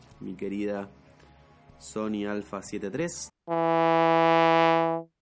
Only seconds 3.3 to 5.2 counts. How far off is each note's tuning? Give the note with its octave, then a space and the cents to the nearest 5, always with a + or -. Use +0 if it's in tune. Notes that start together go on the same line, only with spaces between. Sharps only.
E3 +0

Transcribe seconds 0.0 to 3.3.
mi querida Sony Alpha 7 III,